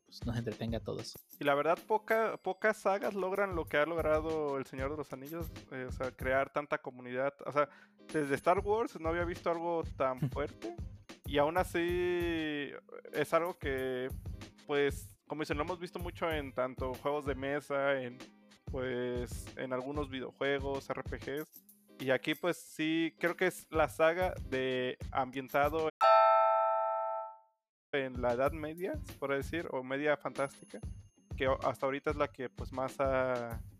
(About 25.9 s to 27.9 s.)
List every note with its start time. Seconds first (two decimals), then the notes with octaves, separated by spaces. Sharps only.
26.01 E5 G5 A5 E6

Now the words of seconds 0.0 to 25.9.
pues nos entretenga a todos. Y la verdad, poca, pocas sagas logran lo que ha logrado El Señor de los Anillos, eh, o sea, crear tanta comunidad. O sea, desde Star Wars no había visto algo tan fuerte. Y aún así es algo que, pues, como dicen, lo hemos visto mucho en tanto juegos de mesa, en pues en algunos videojuegos, RPGs. Y aquí pues sí, creo que es la saga de ambientado